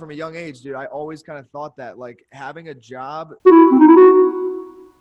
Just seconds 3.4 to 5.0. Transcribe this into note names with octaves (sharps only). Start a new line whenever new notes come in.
F#4
E4
C4
D#4
E4
F#4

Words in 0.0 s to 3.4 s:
From a young age, dude, I always kind of thought that like having a job